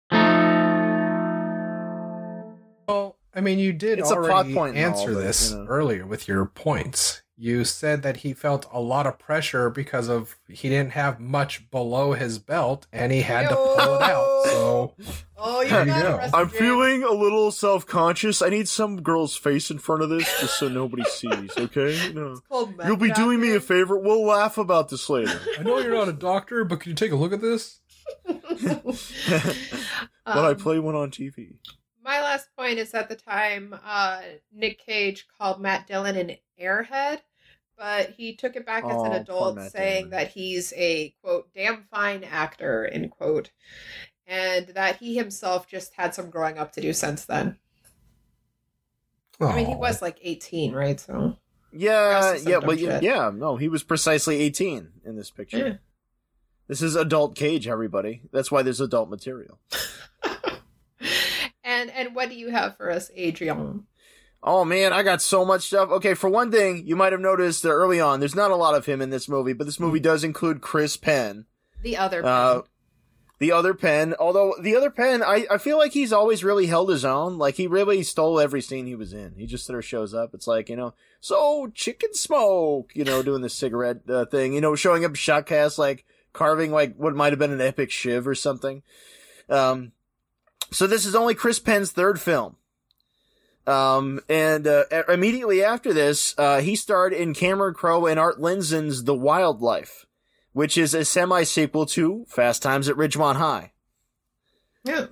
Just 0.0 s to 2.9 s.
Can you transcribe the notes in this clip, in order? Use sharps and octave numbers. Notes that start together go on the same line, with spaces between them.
F3 A3 D#4